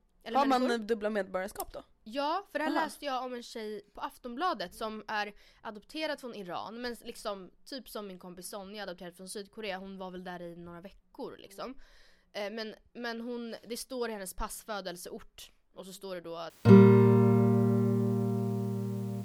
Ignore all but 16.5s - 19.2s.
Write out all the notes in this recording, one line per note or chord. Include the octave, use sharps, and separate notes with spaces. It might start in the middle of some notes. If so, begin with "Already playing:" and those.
A#2 G3